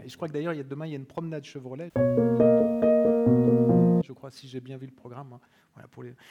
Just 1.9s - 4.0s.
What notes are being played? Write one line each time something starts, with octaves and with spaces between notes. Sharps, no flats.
B2 C#5
A#3
A#3 D#5
A#3
A#3 D#5
A#3
B2
A#3
F3